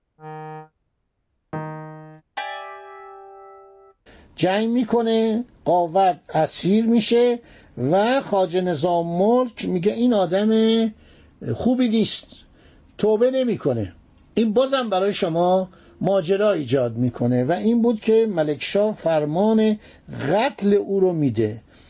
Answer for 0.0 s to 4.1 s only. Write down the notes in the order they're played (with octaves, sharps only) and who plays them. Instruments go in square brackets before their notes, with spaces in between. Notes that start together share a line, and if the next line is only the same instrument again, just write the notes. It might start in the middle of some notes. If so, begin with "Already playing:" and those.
[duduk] D#3
[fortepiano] D#3
[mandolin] G4 D5 E5 G#5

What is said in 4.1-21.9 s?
جنگ می‌کنه قاورد اسیر میشه و خاج نظام ملک میگه این آدم خوبی نیست توبه نمی‌کنه. این بازم برای شما ماجرا ایجاد می‌کنه و این بود که ملکشاه فرمان قتل او رو میده.